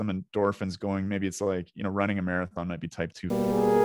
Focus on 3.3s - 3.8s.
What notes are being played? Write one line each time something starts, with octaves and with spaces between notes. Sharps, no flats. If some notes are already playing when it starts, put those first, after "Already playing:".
Already playing: B2 G3 A#3
G#4 A#4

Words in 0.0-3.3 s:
some endorphins going maybe it's like you know running a marathon might be type two